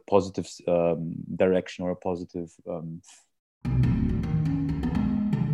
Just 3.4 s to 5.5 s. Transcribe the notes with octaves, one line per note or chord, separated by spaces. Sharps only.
B1
D1
G3
D#3
C#4
D2
B3
G#3
D3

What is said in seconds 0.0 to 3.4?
positive um, direction or a positive, um,